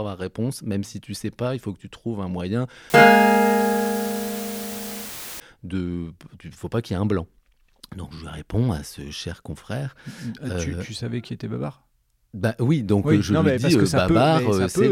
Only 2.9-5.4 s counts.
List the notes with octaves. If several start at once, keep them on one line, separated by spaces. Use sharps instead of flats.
G#3 A#3